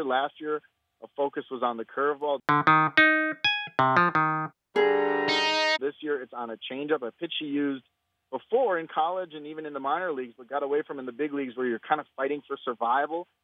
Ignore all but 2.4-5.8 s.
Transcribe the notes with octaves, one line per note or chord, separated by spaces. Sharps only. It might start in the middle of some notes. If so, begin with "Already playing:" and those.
D3
D#3
D#4
G#5
C3
F3
D#3
G2 D3 G#4 A#5
D#4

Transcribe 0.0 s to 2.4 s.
Last year, a focus was on the curveball.